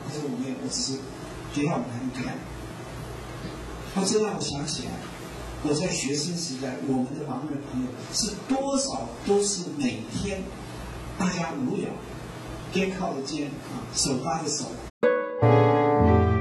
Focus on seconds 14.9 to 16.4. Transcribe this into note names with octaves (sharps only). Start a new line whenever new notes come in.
D#4 B4 C#5 D5
A#2 D3 A#3 B3 C#4 G#4
F2 A2 G4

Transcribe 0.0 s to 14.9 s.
他说我没有，我只是学校门看。他这让我想起来，我在学生时代，我们的盲人朋友是多少都是每天大家无聊。肩靠着肩啊，手搭着手，